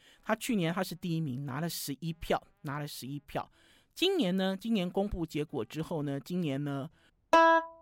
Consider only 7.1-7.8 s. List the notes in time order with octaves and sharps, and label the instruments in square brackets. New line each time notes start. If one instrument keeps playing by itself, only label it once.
[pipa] E4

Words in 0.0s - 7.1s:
他去年他是第一名，拿了十一票，拿了十一票。今年呢，今年公布结果之后呢，今年呢，